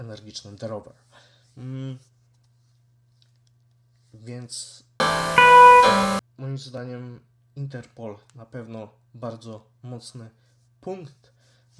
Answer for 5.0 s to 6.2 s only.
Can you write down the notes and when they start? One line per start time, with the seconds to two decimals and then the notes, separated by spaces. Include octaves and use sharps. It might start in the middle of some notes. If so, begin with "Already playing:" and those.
Already playing: C3 E3 A3 D4
5.38 B4
5.83 A2 G3 C4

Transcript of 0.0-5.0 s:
energiczny The Rover. Mm. Więc